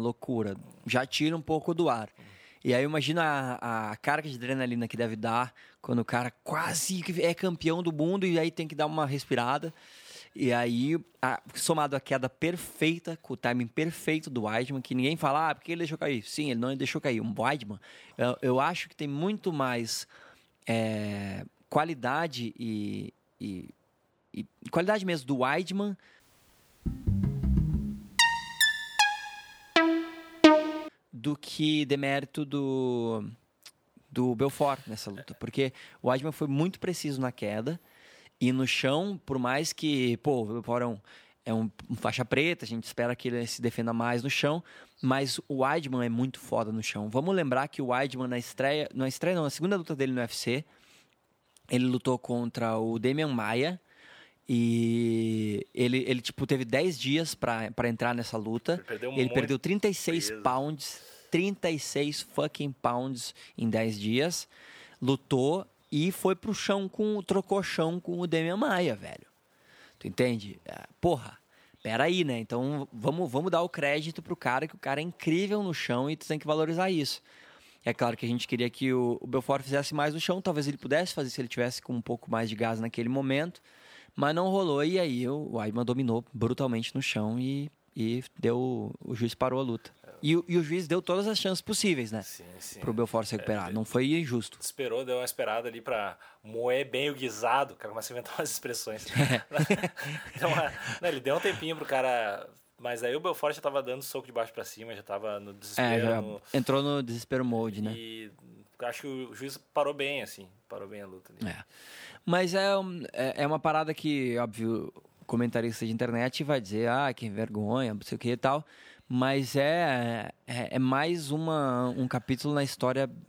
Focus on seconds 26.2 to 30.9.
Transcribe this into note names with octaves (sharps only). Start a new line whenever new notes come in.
C4
G2
C#3
C2
D#3
C#2
A#5
A6
G#5
E4
D#4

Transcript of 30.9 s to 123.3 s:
do que demérito do do Belfort nessa luta, porque o Weidman foi muito preciso na queda e no chão, por mais que, pô, o Belfort é um, é um, um faixa preta, a gente espera que ele se defenda mais no chão, mas o Weidman é muito foda no chão. Vamos lembrar que o Weidman na estreia, na estreia não, na segunda luta dele no UFC, ele lutou contra o Demian Maia, e ele, ele tipo, teve 10 dias para entrar nessa luta. Ele perdeu, ele perdeu 36 peso. pounds 36 fucking pounds em 10 dias, lutou e foi pro chão com trocou chão com o Demian Maia, velho. Tu entende? É, porra, peraí, né? Então vamos, vamos dar o crédito pro cara que o cara é incrível no chão e tu tem que valorizar isso. É claro que a gente queria que o, o Belfort fizesse mais no chão, talvez ele pudesse fazer se ele tivesse com um pouco mais de gás naquele momento, mas não rolou e aí o Ayman dominou brutalmente no chão e, e deu o juiz parou a luta. E, e, o juiz deu todas as chances possíveis, né? Sim, sim. Pro Belfort se recuperar. É, não foi injusto. Esperou, deu uma esperada ali pra moer bem o guisado. O cara começa a inventar umas expressões. então, não, ele deu um tempinho pro cara. Mas aí o Belfort já tava dando soco de baixo para cima, já tava no desespero. É, já no... entrou no desespero mode, né? E acho que o juiz parou bem, assim. Parou bem a luta ali. É. Mas é, é, é uma parada que, óbvio, comentarista de internet vai dizer, ah, que vergonha, não sei o que e tal mas é, é, é, mais uma, um capítulo na história